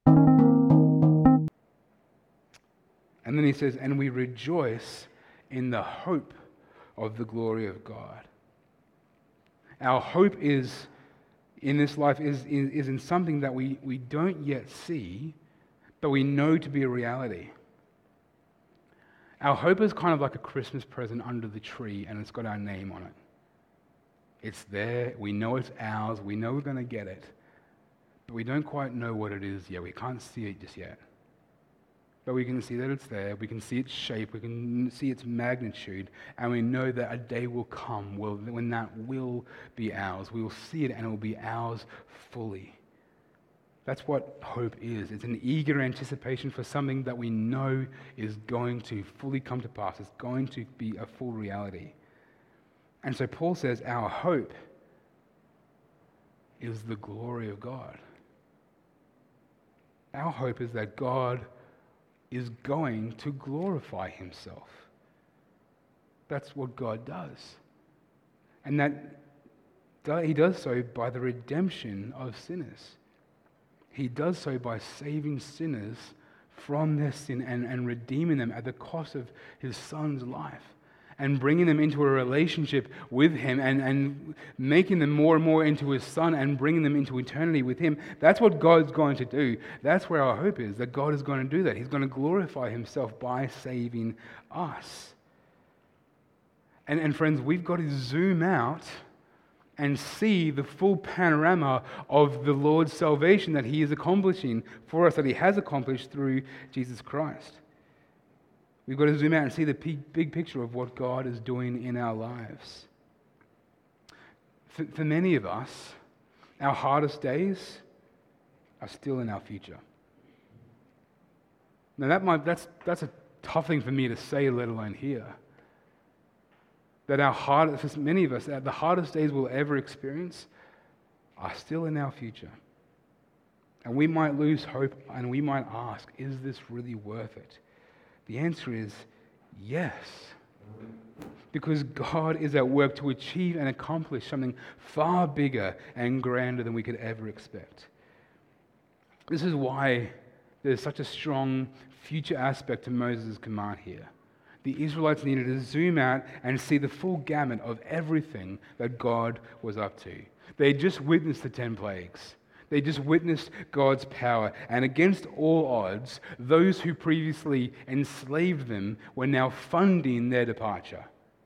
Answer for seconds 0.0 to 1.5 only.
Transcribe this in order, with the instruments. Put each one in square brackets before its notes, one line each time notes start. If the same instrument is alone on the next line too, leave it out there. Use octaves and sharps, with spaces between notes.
[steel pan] D#3 [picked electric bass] C4
[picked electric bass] C#4
C4
[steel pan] A#3
D#3
D#3
[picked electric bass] C4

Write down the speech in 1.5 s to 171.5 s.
And then he says, and we rejoice in the hope of the glory of God. Our hope is in this life is, is, is in something that we, we don't yet see, but we know to be a reality. Our hope is kind of like a Christmas present under the tree, and it's got our name on it. It's there, we know it's ours, we know we're going to get it, but we don't quite know what it is yet. We can't see it just yet. But we can see that it's there, we can see its shape, we can see its magnitude, and we know that a day will come when that will be ours. We will see it and it will be ours fully. That's what hope is. It's an eager anticipation for something that we know is going to fully come to pass, it's going to be a full reality. And so Paul says our hope is the glory of God. Our hope is that God is going to glorify himself. That's what God does. And that he does so by the redemption of sinners. He does so by saving sinners from their sin and, and redeeming them at the cost of his son's life and bringing them into a relationship with Him and, and making them more and more into His Son and bringing them into eternity with Him. That's what God's going to do. That's where our hope is, that God is going to do that. He's going to glorify Himself by saving us. And, and friends, we've got to zoom out and see the full panorama of the Lord's salvation that He is accomplishing for us, that He has accomplished through Jesus Christ. We've got to zoom out and see the big picture of what God is doing in our lives. For, for many of us, our hardest days are still in our future. Now, that might, that's, that's a tough thing for me to say, let alone hear. That our hardest, for many of us, the hardest days we'll ever experience are still in our future. And we might lose hope and we might ask, is this really worth it? The answer is yes. Because God is at work to achieve and accomplish something far bigger and grander than we could ever expect. This is why there's such a strong future aspect to Moses' command here. The Israelites needed to zoom out and see the full gamut of everything that God was up to. They had just witnessed the 10 plagues. They just witnessed God's power. And against all odds, those who previously enslaved them were now funding their departure.